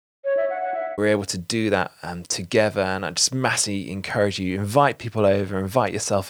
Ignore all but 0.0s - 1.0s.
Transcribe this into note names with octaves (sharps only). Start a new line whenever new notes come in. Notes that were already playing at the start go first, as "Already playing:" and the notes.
C#5
E5
F#5
F#5
E5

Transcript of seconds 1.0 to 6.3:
we're able to do that um, together. And I just massively encourage you, invite people over, invite yourself